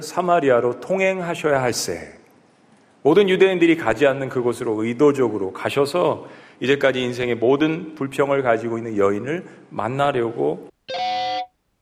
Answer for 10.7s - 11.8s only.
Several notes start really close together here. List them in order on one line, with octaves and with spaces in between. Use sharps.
C5 F5 F#5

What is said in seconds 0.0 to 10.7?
사마리아로 통행하셔야 할세. 모든 유대인들이 가지 않는 그곳으로 의도적으로 가셔서 이제까지 인생의 모든 불평을 가지고 있는 여인을 만나려고